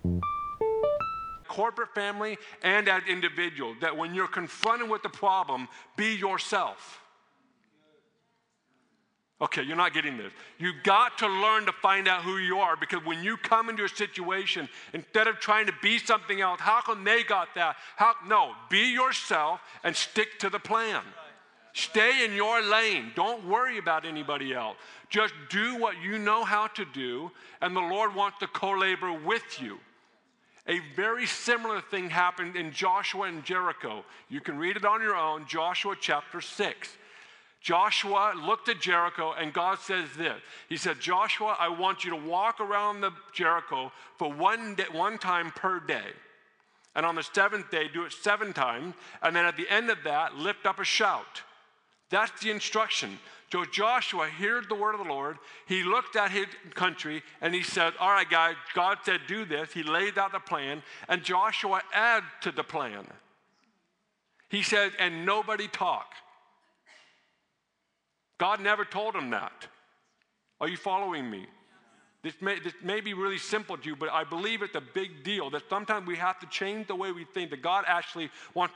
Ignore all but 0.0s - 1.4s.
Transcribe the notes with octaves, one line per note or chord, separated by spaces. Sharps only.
F2
D6
A4
D5
E6